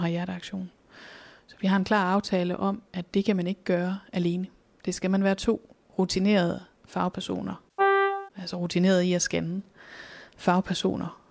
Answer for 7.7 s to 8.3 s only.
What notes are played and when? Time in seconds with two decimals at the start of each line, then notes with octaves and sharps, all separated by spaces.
7.79 G4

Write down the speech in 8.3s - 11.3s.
altså rutineret i at scanne fagpersoner,